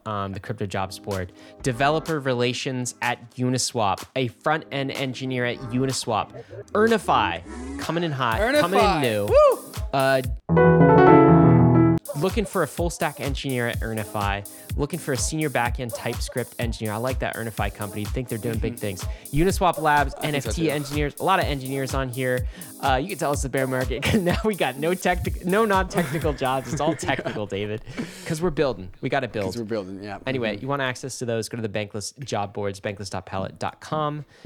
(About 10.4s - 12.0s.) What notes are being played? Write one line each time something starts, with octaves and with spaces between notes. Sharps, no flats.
E2
F#4 B4
E2
C#3 B4
A4
C#3 F#4
E4 A4
C#3
E2
B2
E2
E4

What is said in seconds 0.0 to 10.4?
Um, the Crypto Jobs Board. Developer relations at Uniswap. A front end engineer at Uniswap. Earnifi. Coming in hot. Coming in new. Woo! Uh,